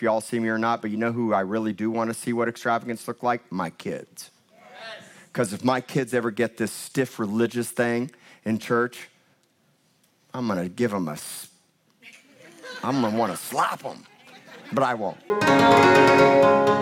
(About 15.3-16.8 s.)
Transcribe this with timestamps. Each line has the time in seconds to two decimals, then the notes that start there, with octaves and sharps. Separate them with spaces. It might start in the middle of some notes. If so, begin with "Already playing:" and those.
Already playing: G#3 G#4
15.41 D#4
15.47 C#3 C#4
15.59 A#3
15.71 G#3 C#4
15.77 G#4
15.83 F#4
15.95 C#3 D#4
16.07 C#4
16.18 C#3 C#4
16.42 G#3
16.67 G#3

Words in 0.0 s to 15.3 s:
y'all see me or not, but you know who I really do want to see what extravagance look like? My kids. Because if my kids ever get this stiff religious thing in church, I'm going to give them a. I'm gonna wanna slap them. But I won't.